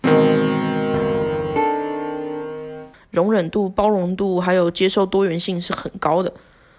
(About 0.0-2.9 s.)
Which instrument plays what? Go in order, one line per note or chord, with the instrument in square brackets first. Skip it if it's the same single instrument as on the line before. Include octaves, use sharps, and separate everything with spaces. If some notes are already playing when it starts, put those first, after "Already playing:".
[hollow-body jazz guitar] G#2 B2 [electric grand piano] D#3 C4 [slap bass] E3
[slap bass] G1 E2
[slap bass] D4 [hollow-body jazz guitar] A4